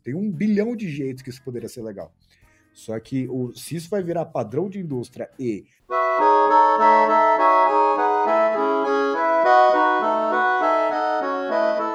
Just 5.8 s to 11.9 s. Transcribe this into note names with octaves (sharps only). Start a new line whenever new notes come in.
F#4 B4 E5
D#4 G#4 C#5
D#4 A4 C#5
A3 D#4 A4 C#5 E5
D#4 A4 E5
D#4 F#4 C#5 E5 G#5
D#4 G#4 C#5 G#5
D#4 G#4 B4 F#5
A3 E4 A4 E5 G#5
C#4 E4 G#4
C#4 G#4 C#5 G#5
E4 B4 E5
F#4 B4 D#5 F#5
D#4 F#4 B4
A3 D#4 A4
F#4 B4 F#5
D#4 A4 E5 G#5
D#4 A4 D#5 F#5
C#4 F#4 C#5
A3 E4 B4 D#5
E4 A4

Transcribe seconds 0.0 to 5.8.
Tem um bilhão de jeitos que isso poderia ser legal. Só que o, se isso vai virar padrão de indústria e